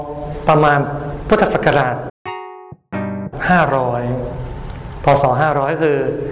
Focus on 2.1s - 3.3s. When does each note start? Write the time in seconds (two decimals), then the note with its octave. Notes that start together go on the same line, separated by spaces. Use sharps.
2.26 F#4 G#4 A#5
2.93 G2 B2 G3 D#4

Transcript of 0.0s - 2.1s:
ประมาณพุทธศักราช